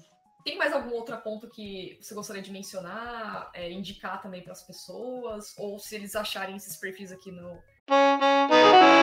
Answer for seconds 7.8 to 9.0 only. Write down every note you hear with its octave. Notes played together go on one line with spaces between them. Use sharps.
C#4
C#4
B3 D#4
G#4
F#4
C#4 E4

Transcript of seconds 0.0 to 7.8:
Tem mais algum outro ponto que você gostaria de mencionar, é, indicar também para as pessoas? Ou se eles acharem esses perfis aqui no,